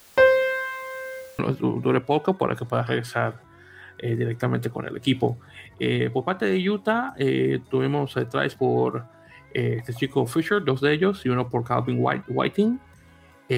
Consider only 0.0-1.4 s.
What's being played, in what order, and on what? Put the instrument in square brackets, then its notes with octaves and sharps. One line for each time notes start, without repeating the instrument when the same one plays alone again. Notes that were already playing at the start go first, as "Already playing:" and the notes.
[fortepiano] C5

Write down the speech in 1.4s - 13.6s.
no dure poco para que pueda regresar eh, directamente con el equipo. Por parte de Utah tuvimos tries por este chico Fisher, dos de ellos, y uno por Calvin White, Whiting.